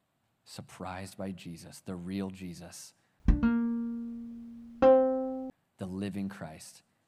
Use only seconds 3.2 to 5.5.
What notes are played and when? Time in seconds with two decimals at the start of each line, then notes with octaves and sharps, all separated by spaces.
3.28 D4
3.43 A#3
4.82 C4